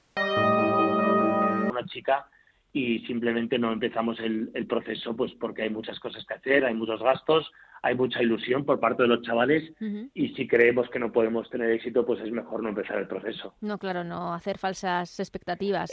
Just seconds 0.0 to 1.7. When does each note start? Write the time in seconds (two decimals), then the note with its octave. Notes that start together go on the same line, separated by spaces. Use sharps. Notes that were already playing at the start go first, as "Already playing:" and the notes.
0.17 G3 D#5
0.37 A2
0.58 A2
0.79 A2
0.99 G3
1.20 A2
1.42 G3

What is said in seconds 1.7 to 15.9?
una chica y simplemente no empezamos el, el proceso pues porque hay muchas cosas que hacer, hay muchos gastos, hay mucha ilusión por parte de los chavales y si creemos que no podemos tener éxito, pues es mejor no empezar el proceso. No, claro, no hacer falsas expectativas.